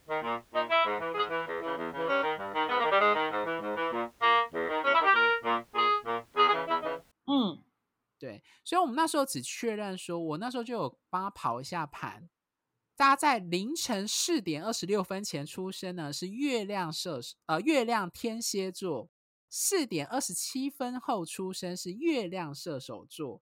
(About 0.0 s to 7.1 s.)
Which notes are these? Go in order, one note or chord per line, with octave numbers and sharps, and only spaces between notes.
D#3
A#2
A#2 D#4
E4
G#2
E3
G#2 G#4
E3
E2
C#3 E3
E2
C#3 E3
G2 C#4
D#3
G2
D#3
G#2 B3
A#3
D#3
G3
G#2 G#3
D#3
G#2
E3
G#2
E3
A#2
A#2 A#3
E2
D#3
E2 C#4
E4
D#3 G4
A#2 A#4
A#2
A#2 G#4
A#2
E2 G#4
G#4
C#3 E3
E2 E4
C#3 E3 D#4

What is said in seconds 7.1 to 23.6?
嗯，对，所以我们那时候只确认说，我那时候就有帮他跑一下盘。大家在凌晨四点二十六分前出生呢，是月亮射手呃月亮天蝎座；四点二十七分后出生是月亮射手座。